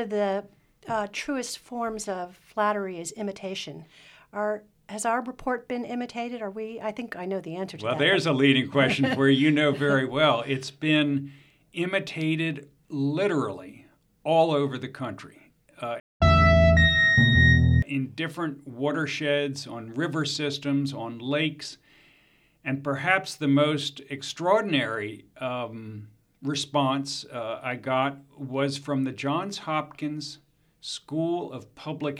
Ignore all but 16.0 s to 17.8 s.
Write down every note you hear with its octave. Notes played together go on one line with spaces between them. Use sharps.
A1 E2 D3 E5
A#6
A#2 C#3 A3
E2 B2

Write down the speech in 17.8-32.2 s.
in different watersheds, on river systems, on lakes, and perhaps the most extraordinary um, response uh, I got was from the Johns Hopkins School of Public